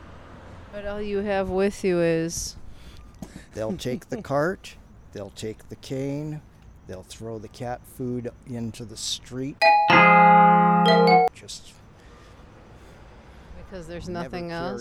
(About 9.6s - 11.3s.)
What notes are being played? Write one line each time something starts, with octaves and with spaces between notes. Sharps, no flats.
E5 G#5
F3 G#3 G#4 A#5
A#4 E5
F#5